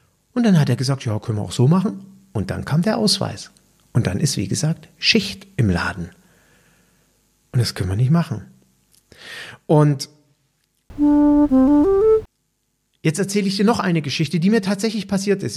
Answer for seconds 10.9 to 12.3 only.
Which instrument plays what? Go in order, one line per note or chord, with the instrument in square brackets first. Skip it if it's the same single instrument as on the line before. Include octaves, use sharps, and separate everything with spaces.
[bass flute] D4
C4
D4
G4
A4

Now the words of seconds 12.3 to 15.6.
Jetzt erzähle ich dir noch eine Geschichte, die mir tatsächlich passiert ist.